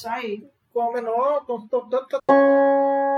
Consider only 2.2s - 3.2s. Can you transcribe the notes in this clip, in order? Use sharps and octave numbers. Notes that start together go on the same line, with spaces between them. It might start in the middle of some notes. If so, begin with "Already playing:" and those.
C#4 C#6